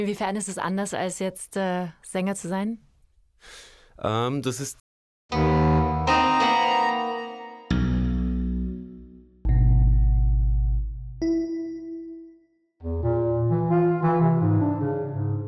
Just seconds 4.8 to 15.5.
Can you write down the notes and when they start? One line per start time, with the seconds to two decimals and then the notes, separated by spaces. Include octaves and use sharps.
5.32 D#2 B3
6.07 C4 D#4 D#5 A#5
6.40 A#3 B3 F#5
7.70 B1
9.45 G#1 B2
11.22 E4
12.83 E2
13.03 A#2
13.51 E3
13.70 F4
14.03 E3
14.21 C3
14.41 G#2
14.61 D4
14.81 C#3
15.11 G#2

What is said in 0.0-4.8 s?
inwiefern ist es anders, als jetzt äh, Sänger zu sein? Ähm, das ist